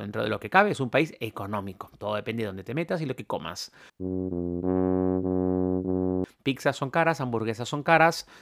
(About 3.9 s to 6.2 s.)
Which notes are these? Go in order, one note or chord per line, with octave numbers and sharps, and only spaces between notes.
F#2
F2
F#2
F#2
F#2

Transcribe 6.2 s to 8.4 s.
Pizzas son caras, hamburguesas son caras,